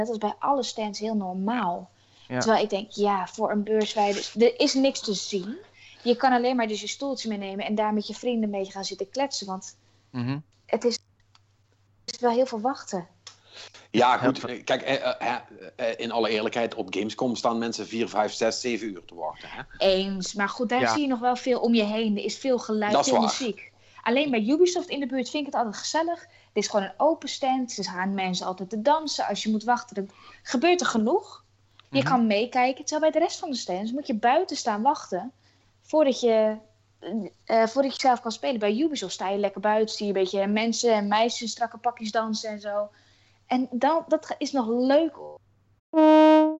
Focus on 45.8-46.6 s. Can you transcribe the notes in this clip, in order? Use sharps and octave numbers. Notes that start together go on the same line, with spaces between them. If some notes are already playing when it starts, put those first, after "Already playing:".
D#4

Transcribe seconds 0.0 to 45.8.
Net als bij alle stands heel normaal. Ja. Terwijl ik denk, ja, voor een beurs waar dus, er is niks te zien. Je kan alleen maar dus je stoeltje meenemen en daar met je vrienden een beetje gaan zitten kletsen. Want Mhm. het is, het is wel heel veel wachten. Ja, goed. Kijk, eh, eh, eh, in alle eerlijkheid, op Gamescom staan mensen 4, 5, 6, 7 uur te wachten. Hè? Eens. Maar goed, daar Ja. zie je nog wel veel om je heen. Er is veel geluid, Dat is veel waar. muziek. Alleen bij Ubisoft in de buurt vind ik het altijd gezellig. Het is gewoon een open stand. Ze gaan mensen altijd te dansen. Als je moet wachten, dan gebeurt er genoeg. Je Mhm. kan meekijken. Terwijl bij de rest van de stands moet je buiten staan wachten. Voordat je, eh, voordat je zelf kan spelen. Bij Ubisoft sta je lekker buiten. Zie je een beetje mensen en meisjes in strakke pakjes dansen en zo. En dan, dat is nog leuk om